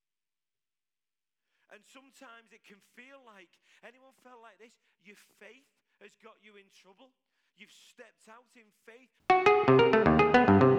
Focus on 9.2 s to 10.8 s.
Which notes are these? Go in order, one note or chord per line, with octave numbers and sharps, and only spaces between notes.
F#4
G#4
C3
A#4
A3
D#2
G#4
B3
G2
C3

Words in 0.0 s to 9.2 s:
And sometimes it can feel like, anyone felt like this? Your faith has got you in trouble. You've stepped out in faith.